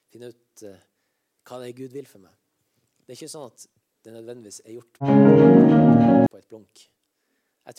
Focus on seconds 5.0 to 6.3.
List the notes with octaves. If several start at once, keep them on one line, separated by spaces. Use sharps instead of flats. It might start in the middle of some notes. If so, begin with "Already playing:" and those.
Already playing: C#3
G#3 C#4
D#3 A#4
F#3 A#3 C#4
D#3
A#3 C#4
A#2
F#3 C#4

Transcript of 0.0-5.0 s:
finne ut hva det er Gud vil for meg. Det er ikke sånn at det nødvendigvis er gjort